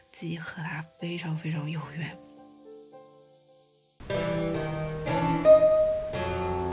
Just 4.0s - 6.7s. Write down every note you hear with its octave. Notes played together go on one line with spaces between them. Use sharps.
E3 G3
D#3
E3 C#4 D4
D#5
F2 F#3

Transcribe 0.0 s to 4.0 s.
自己和他非常非常有缘。